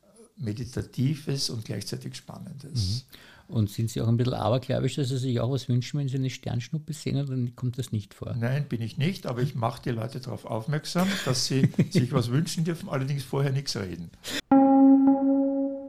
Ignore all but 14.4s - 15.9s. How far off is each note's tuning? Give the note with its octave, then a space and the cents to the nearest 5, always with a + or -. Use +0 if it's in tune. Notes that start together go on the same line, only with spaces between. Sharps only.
C#4 -40
C#4 -20